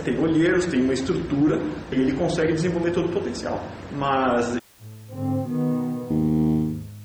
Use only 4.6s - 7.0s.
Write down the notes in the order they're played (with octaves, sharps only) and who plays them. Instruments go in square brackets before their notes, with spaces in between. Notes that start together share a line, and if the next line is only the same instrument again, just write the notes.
[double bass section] A2
G#2 D3 C4
B2 D#3 B3
[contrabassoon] D#2 [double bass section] G#2